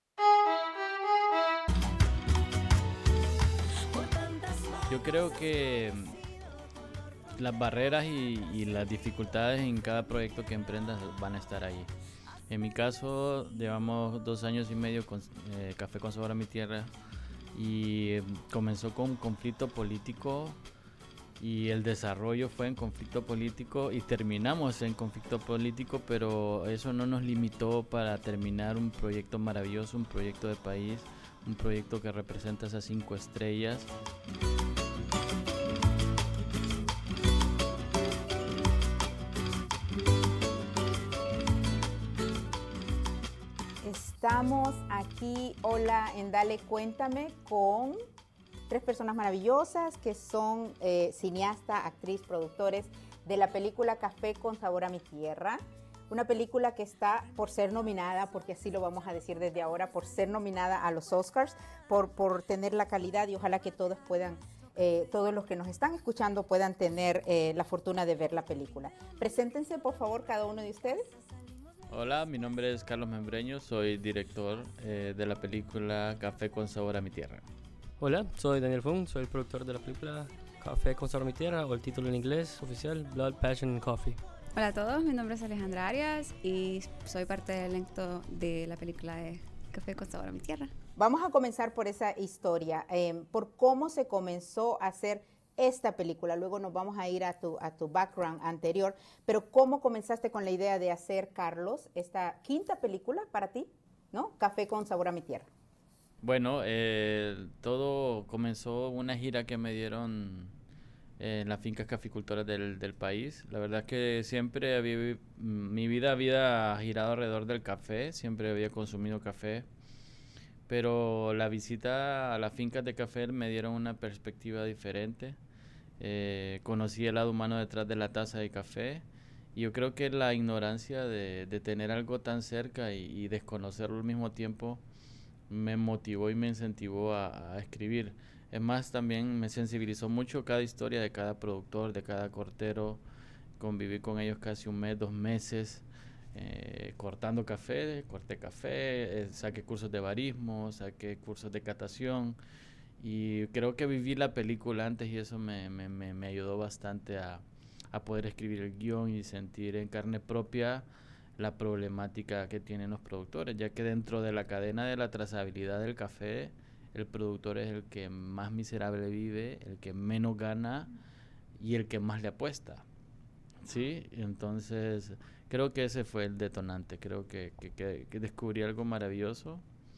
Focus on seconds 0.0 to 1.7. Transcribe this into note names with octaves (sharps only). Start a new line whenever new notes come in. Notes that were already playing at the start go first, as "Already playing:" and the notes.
G#4
E4
G4
G#4
E4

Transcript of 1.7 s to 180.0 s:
Yo creo que las barreras y, y las dificultades en cada proyecto que emprendas van a estar ahí. En mi caso, llevamos dos años y medio con eh, Café con Sabor a mi Tierra y eh, comenzó con un conflicto político y el desarrollo fue en conflicto político y terminamos en conflicto político, pero eso no nos limitó para terminar un proyecto maravilloso, un proyecto de país, un proyecto que representa esas cinco estrellas. Estamos aquí, hola, en Dale Cuéntame con tres personas maravillosas que son eh, cineasta, actriz, productores de la película Café con Sabor a mi Tierra. Una película que está por ser nominada, porque así lo vamos a decir desde ahora, por ser nominada a los Oscars, por, por tener la calidad y ojalá que todos puedan, eh, todos los que nos están escuchando puedan tener eh, la fortuna de ver la película. Preséntense por favor cada uno de ustedes. Hola, mi nombre es Carlos Membreño, soy director de la película Café con Sabor a mi Tierra. Hola, soy Daniel Fung, soy el productor de la película Café con sabor a mi tierra o el título en inglés oficial Blood, Passion and Coffee. Hola a todos, mi nombre es Alejandra Arias y soy parte del elenco de la película de Café con sabor a mi tierra. Vamos a comenzar por esa historia, eh, por cómo se comenzó a hacer esta película. Luego nos vamos a ir a tu, a tu background anterior, pero cómo comenzaste con la idea de hacer, Carlos, esta quinta película para ti, ¿no? Café con sabor a mi tierra. Bueno, eh, todo comenzó una gira que me dieron en las fincas caficultoras del, del país. La verdad es que siempre había, mi vida había girado alrededor del café, siempre había consumido café, pero la visita a las fincas de café me dieron una perspectiva diferente. Eh, conocí el lado humano detrás de la taza de café y yo creo que la ignorancia de, de tener algo tan cerca y desconocerlo al mismo tiempo me motivó y me incentivó a, a escribir. Es más, también me sensibilizó mucho cada historia de cada productor, de cada cortero. Conviví con ellos casi un mes, dos meses, eh, cortando café, corté café, eh, saqué cursos de barismo, saqué cursos de catación. Y creo que viví la película antes y eso me, me, me, me ayudó bastante a, a poder escribir el guion y sentir en carne propia la problemática que tienen los productores, ya que dentro de la cadena de la trazabilidad del café, el productor es el que más miserable vive, el que menos gana y el que más le apuesta. ¿Sí? Entonces, creo que ese fue el detonante. Creo que, que, descubrí algo maravilloso